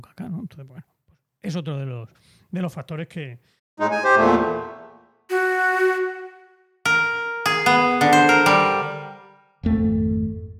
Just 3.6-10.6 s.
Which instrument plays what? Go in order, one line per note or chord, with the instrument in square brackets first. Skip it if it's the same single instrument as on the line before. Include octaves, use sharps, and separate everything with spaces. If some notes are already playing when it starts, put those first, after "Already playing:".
[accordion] A2 G#3 D#4
G#5
G4 C5
E2 A#2 A3
[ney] F#4
[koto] A#4
G#4
B3
D3
C5
A#4
G3
[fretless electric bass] G#1 F2 A3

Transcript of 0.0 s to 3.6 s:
caca, ¿no? Entonces, bueno, pues es otro de los, de los factores que,